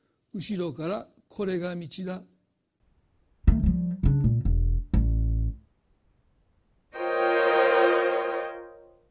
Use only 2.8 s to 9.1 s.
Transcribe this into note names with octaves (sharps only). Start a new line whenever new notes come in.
D#3 A3
F3 G3
C#3 D4
A#2
E1
A1
F4 A#4 C5 C#5 D#5 G5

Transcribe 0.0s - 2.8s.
後ろからこれが道だ。